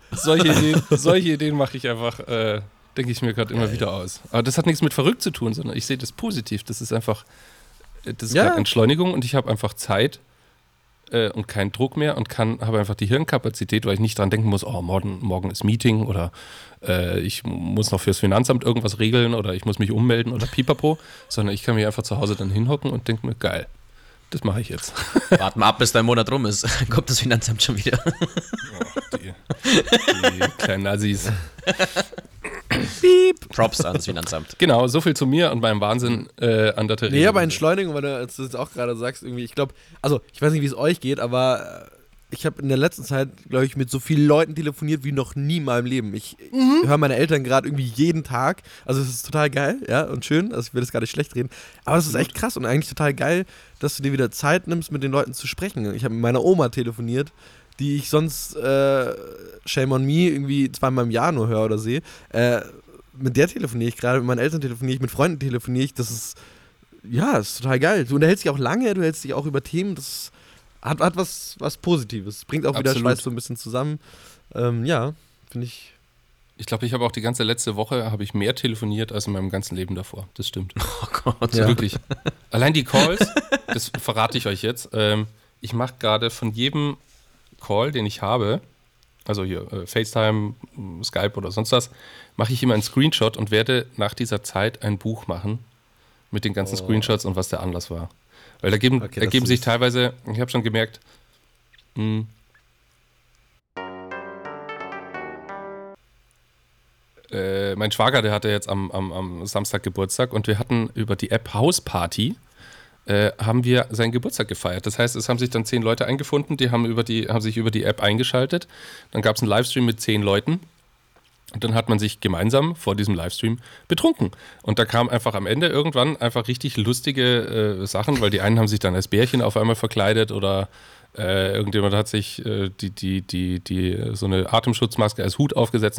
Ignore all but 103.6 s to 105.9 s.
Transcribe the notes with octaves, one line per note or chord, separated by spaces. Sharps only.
F#2 A#4
G3 C5
D3 A#4
A4
F#2 A4
G4
D#2 F#4
G3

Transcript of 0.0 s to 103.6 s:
Solche Ideen, solche Ideen mache ich einfach, äh, denke ich mir gerade immer wieder aus. Aber das hat nichts mit verrückt zu tun, sondern ich sehe das positiv. Das ist einfach, äh, das ist Ja. Entschleunigung und ich habe einfach Zeit äh, und keinen Druck mehr und kann, habe einfach die Hirnkapazität, weil ich nicht dran denken muss, oh, morgen, morgen ist Meeting oder äh, ich muss noch fürs Finanzamt irgendwas regeln oder ich muss mich ummelden oder pipapo, sondern ich kann mich einfach zu Hause dann hinhocken und denke mir, geil, das mache ich jetzt. Warten wir ab, bis dein Monat rum ist. Dann kommt das Finanzamt schon wieder. Die, die kleinen Nazis. Props an das Finanzamt. Genau, so viel zu mir und meinem Wahnsinn äh, an der Therese. Nee, aber Entschleunigung, weil du jetzt das auch gerade sagst, irgendwie, ich glaube, also ich weiß nicht, wie es euch geht, aber äh, ich habe in der letzten Zeit, glaube ich, mit so vielen Leuten telefoniert wie noch nie in meinem Leben. Ich höre meine Eltern gerade irgendwie jeden Tag. Also es ist total geil, ja, und schön. Also ich will das gar nicht schlecht reden. Aber es ist echt krass und eigentlich total geil, dass du dir wieder Zeit nimmst, mit den Leuten zu sprechen. Ich habe mit meiner Oma telefoniert, die ich sonst, äh, Shame on Me, irgendwie zweimal im Jahr nur höre oder sehe. Äh, mit der telefoniere ich gerade, mit meinen Eltern telefoniere ich, mit Freunden telefoniere ich. Das ist ja, ist total geil. Du unterhältst dich auch lange, du hältst dich auch über Themen, das hat, hat was, was Positives. Bringt auch wieder Absolut. Schweiß so ein bisschen zusammen. Ähm, ja, finde ich. Ich glaube, ich habe auch die ganze letzte Woche habe ich mehr telefoniert als in meinem ganzen Leben davor. Das stimmt. Oh Gott. Ja. Wirklich. Allein die Calls, das verrate ich euch jetzt. Ähm, ich mache gerade von jedem Call, den ich habe, also hier äh, FaceTime, Skype oder sonst was, mache ich immer einen Screenshot und werde nach dieser Zeit ein Buch machen mit den ganzen Oh. Screenshots und was der Anlass war. Weil da geben, Okay, da das geben sich teilweise, ich habe schon gemerkt, mh,